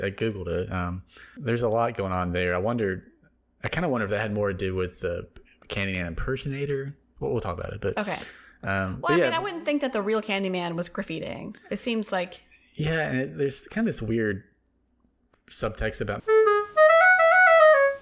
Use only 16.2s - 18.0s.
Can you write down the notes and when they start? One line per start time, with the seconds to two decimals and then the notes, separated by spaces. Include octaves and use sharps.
16.28 A4
16.46 G#4
16.77 D#5
16.89 E5
17.01 F#5
17.19 E5
17.32 F#5
17.47 E5
17.60 D#5
17.74 C#5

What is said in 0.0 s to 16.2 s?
I, I googled it. Um, there's a lot going on there. I wondered, I kind of wonder if that had more to do with the Candyman impersonator. Well, we'll talk about it, but Okay. um, Well, but I yeah, mean, I wouldn't think that the real Candyman was graffitiing. It seems like yeah, and it, there's kind of this weird subtext about